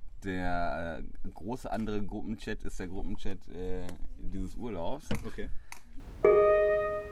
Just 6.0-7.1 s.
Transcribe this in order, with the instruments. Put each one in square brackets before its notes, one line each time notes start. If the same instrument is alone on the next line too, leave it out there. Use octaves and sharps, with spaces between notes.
[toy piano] G#4 [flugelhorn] D#5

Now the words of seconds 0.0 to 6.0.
der äh, große andere Gruppenchat ist der Gruppenchat äh, dieses Urlaubs, Okay.